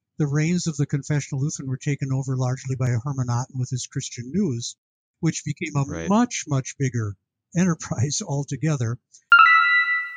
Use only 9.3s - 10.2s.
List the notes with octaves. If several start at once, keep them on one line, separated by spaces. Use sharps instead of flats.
F6
E6
B6